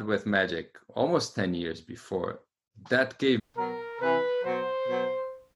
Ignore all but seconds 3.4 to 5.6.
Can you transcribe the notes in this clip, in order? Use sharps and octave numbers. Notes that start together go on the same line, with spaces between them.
B2 F#3 A#4
C3 E3 B4
B2 F#3 C5
B2 F#3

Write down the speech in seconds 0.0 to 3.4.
with magic almost 10 years before that gave